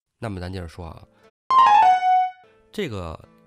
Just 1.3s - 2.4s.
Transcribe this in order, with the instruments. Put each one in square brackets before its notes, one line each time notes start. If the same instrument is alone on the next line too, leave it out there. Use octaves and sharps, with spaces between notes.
[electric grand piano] C6
A#5
G#5
A5
F#5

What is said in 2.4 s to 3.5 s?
这个